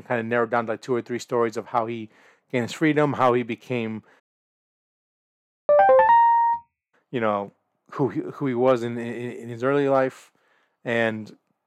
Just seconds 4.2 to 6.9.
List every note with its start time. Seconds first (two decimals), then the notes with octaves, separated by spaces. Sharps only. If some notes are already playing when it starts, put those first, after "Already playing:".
5.69 D5
5.79 G5
5.89 C5
5.99 A5
6.09 A#5